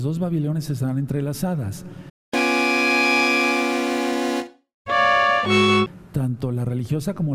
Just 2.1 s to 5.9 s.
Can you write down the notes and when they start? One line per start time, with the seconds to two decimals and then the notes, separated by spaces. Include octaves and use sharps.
2.33 B3 C#4 F4 G#5 D6
4.89 C#5 D5 F5
5.46 G#2 F#4 C#6 E6